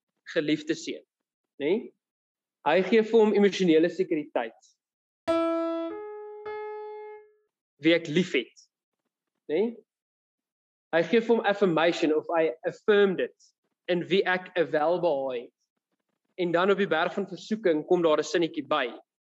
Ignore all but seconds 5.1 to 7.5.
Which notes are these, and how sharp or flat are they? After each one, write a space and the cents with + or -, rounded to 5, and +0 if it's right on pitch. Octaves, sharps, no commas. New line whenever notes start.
E4 +5
G#4 +20
G#4 +35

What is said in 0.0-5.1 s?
geliefde seun, nê? Nee? Hy gee vir hom emosionele sekuriteit